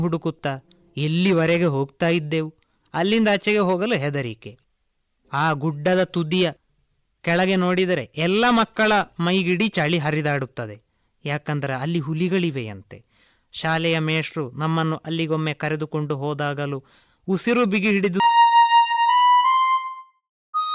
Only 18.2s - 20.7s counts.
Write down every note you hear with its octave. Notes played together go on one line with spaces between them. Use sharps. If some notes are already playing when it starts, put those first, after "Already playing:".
Already playing: A#5
A#5
B5
C6
D#6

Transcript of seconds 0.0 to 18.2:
ಹುಡುಕುತ್ತಾ ಎಲ್ಲಿವರೆಗೆ ಹೋಗ್ತಾ ಇದ್ದೆವು? ಅಲ್ಲಿಂದ ಆಚೆಗೆ ಹೋಗಲು ಹೆದರಿಕೆ. ಆ ಗುಡ್ಡದ ತುದಿಯ ಕೆಳಗೆ ನೋಡಿದರೆ ಎಲ್ಲ ಮಕ್ಕಳ ಮೈಗಿಡಿ ಚಳಿ ಹರಿದಾಡುತ್ತದೆ. ಯಾಕಂದರೆ ಅಲ್ಲಿ ಹುಲಿಗಳಿವೆಯಂತೆ. ಶಾಲೆಯ ಮೇಷ್ರು ನಮ್ಮನ್ನು ಅಲ್ಲಿಗೊಮ್ಮೆ ಕರೆದುಕೊಂಡು ಹೋದಾಗಲೂ ಉಸಿರು ಬಿಗಿ ಹಿಡಿದು